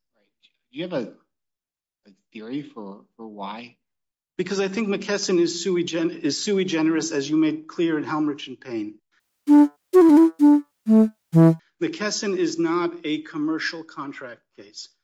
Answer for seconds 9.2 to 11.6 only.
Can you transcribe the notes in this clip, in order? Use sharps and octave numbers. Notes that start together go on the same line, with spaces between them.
D4
F#4
E4
D4
E4
D4
A3
E3